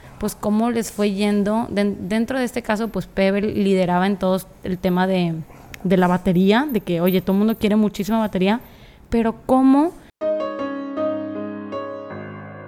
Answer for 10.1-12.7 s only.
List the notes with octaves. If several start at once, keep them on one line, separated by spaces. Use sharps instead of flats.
G#3 D#4 D#5
C#5
C#4 C#5
G#2 D#4 D#5
G#3
G#3 C#5
G#1